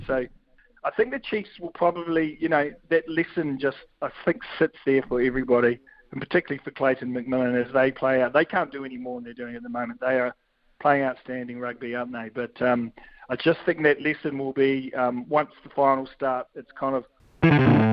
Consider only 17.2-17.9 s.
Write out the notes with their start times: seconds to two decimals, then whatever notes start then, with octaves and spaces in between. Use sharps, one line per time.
17.43 E3
17.51 D3
17.59 C3
17.66 A#2 D3
17.76 A2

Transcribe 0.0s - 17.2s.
Mm. So I think the Chiefs will probably, you know, that lesson just, I think, sits there for everybody and particularly for Clayton McMillan as they play out. They can't do any more than they're doing at the moment. They are playing outstanding rugby, aren't they? But um, I just think that lesson will be um, once the finals start, it's kind of